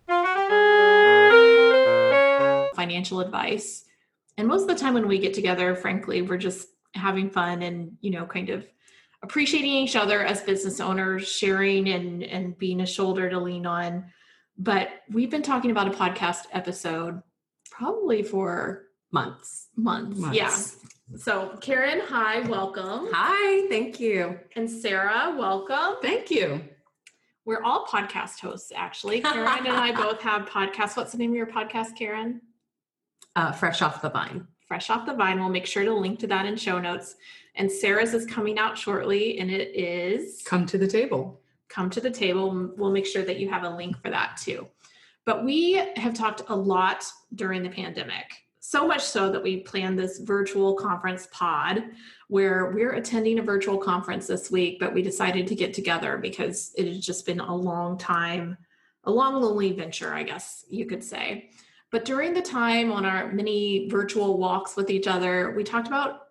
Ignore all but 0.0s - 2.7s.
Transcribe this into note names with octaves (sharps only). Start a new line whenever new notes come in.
F4
F#4
G4
G3 G#4
G3
A#2
C4 A#4
C4
C5
A#2
C#4 C#5
C#3 C#5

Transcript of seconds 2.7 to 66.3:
financial advice. And most of the time when we get together, frankly, we're just having fun and, you know, kind of appreciating each other as business owners, sharing and and being a shoulder to lean on. But we've been talking about a podcast episode probably for months. Months. months. Yeah. So, Karen, hi, welcome. Hi, thank you. And Sarah, welcome. Thank you. We're all podcast hosts, actually. Karen and I both have podcasts. What's the name of your podcast, Karen? Uh, Fresh Off the Vine. Fresh Off the Vine. We'll make sure to link to that in show notes. And Sarah's is coming out shortly, and it is Come to the Table. Come to the Table. We'll make sure that you have a link for that too. But we have talked a lot during the pandemic, so much so that we planned this virtual conference pod where we're attending a virtual conference this week, but we decided to get together because it has just been a long time, a long, lonely venture, I guess you could say. But during the time on our many virtual walks with each other, we talked about